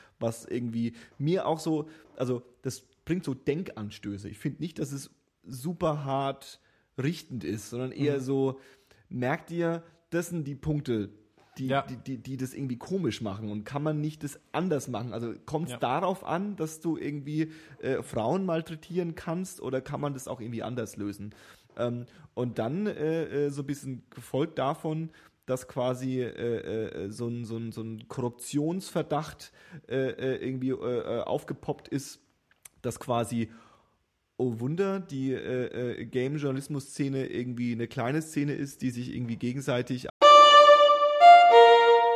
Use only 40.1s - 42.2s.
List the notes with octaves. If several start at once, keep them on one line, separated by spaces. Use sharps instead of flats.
D5
F5
A#4